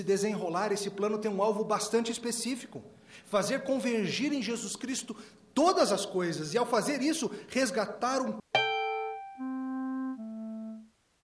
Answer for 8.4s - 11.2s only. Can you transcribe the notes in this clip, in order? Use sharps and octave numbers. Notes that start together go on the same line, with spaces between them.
A4 G5
C4
A3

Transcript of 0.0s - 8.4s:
desenrolar, esse plano tem um alvo bastante específico: fazer convergir em Jesus Cristo todas as coisas, e ao fazer isso, resgatar um